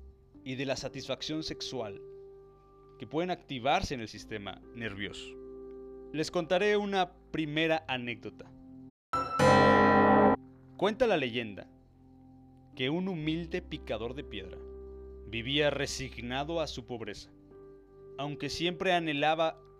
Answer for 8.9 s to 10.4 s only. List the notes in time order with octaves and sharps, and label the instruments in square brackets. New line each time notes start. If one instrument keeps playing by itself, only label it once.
[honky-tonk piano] E6
[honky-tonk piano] F#1 [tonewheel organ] G#3 C4 D4